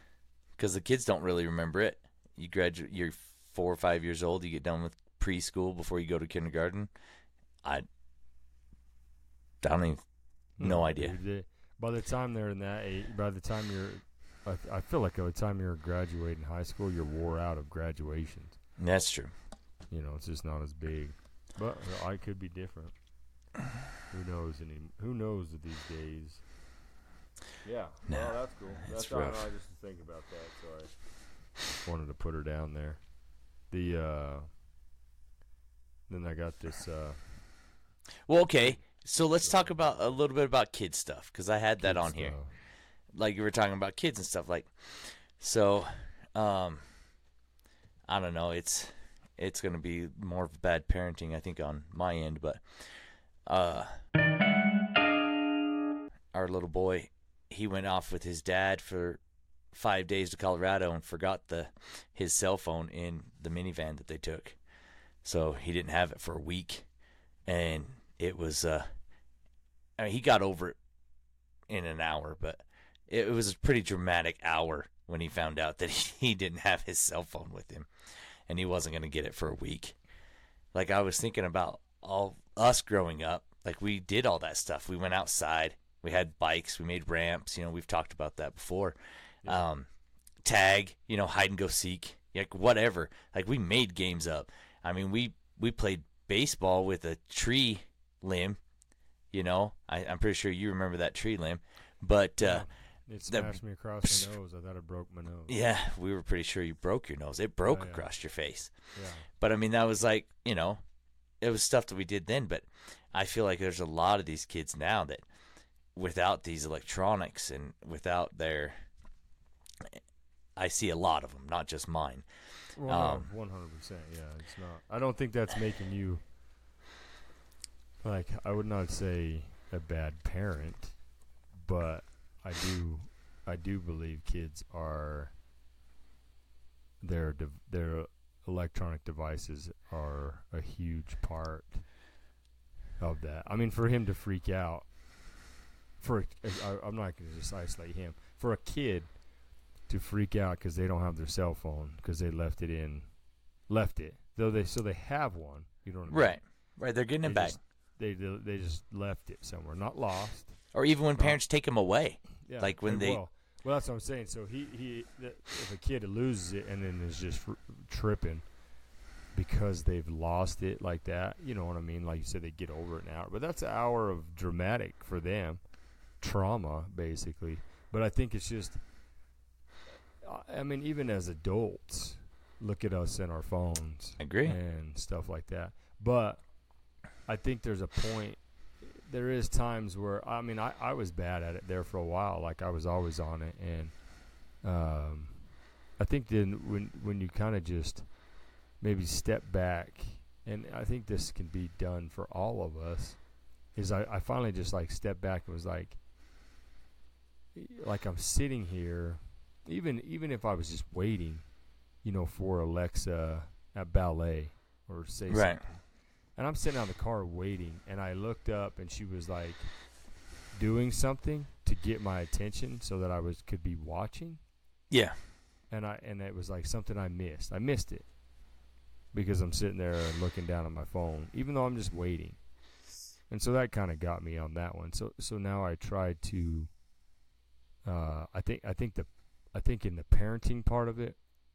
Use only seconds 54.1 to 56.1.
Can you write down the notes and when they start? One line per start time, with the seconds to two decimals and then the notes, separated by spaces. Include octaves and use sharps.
54.15 D#3 D5
54.40 G3 G#3 E5 F#5
54.96 D4 G#4 D#5 F5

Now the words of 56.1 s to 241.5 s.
our little boy he went off with his dad for 5 days to Colorado and forgot the his cell phone in the minivan that they took so he didn't have it for a week and it was uh I mean, he got over it in an hour, but it, was a pretty dramatic hour when he found out that he didn't have his cell phone with him and he wasn't going to get it for a week. Like I was thinking about all us growing up, like we did all that stuff. We went outside, we had bikes, we made ramps, you know, we've talked about that before. Um, tag, you know, hide and go seek, like whatever. Like we made games up. I mean, we we played baseball with a tree limb. You know, I, I'm pretty sure you remember that tree limb. But uh, It that- smashed me across my nose. I thought it broke my nose. yeah, we were pretty sure you broke your nose. It broke Oh, yeah. across your face. Yeah. But I mean, that was like, you know, it was stuff that we did then. But I feel like there's a lot of these kids now that without these electronics and without their, I see a lot of them, not just mine. Well, Um, one hundred percent. Yeah, it's not. I don't think that's making you like. I would not say a bad parent, but I do. I do believe kids are. Their dev- their electronic devices are a huge part of that. I mean, for him to freak out, for I, I'm not going to just isolate him. For a kid to freak out because they don't have their cell phone because they left it in, left it though they so they have one. You know what I mean? Right. Right. They're getting They it back. just- they they just left it somewhere, not lost. Or even when parents take them away. Yeah, Like when they- Well, well, that's what I'm saying. So he he if a kid loses it and then is just r- tripping because they've lost it like that, you know what I mean? Like you said, they get over it now. But that's an hour of dramatic for them, trauma basically. But I think it's just. I- I mean, even as adults, look at us and our phones Agree. and stuff like that. But I think there's a point. There is times where I mean I, I was bad at it there for a while. Like I was always on it, and um, I think then when when you kind of just maybe step back, and I think this can be done for all of us, is I, I finally just like stepped back and was like, like I'm sitting here, even even if I was just waiting, you know, for Alexa at ballet or say Right. something. And I'm sitting out in the car waiting, and I looked up, and she was like doing something to get my attention so that I was could be watching. Yeah. And I and it was like something I missed. I missed it because I'm sitting there and looking down at my phone, even though I'm just waiting. And so that kind of got me on that one. So so now I try to. Uh, I think I think the, I think in the parenting part of it,